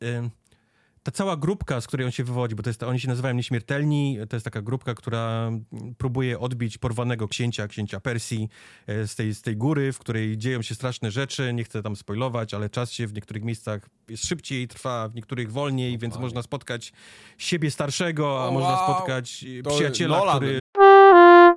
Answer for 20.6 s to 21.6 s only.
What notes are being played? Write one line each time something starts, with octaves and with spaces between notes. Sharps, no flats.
G4
F4